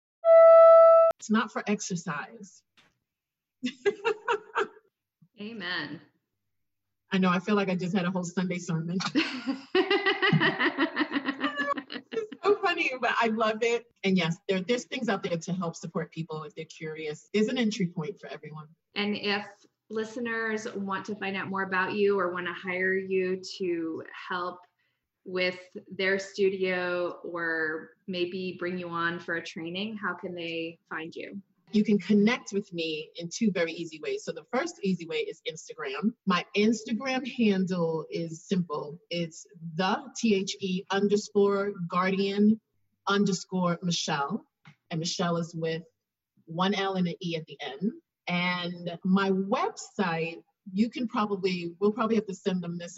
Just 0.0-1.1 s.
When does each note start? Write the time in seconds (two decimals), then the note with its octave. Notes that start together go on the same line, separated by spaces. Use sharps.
0.25 E5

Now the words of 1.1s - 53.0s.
it's not for exercise. Amen. I know, I feel like I just had a whole Sunday sermon. It's so funny, but I love it. And yes, there, there's things out there to help support people if they're curious. Is an entry point for everyone. And if listeners want to find out more about you or want to hire you to help with their studio or maybe bring you on for a training, how can they find you? You can connect with me in two very easy ways. So, the first easy way is Instagram. My Instagram handle is simple it's the T H E underscore guardian underscore Michelle. And Michelle is with one L and an E at the end. And my website, you can probably, we'll probably have to send them this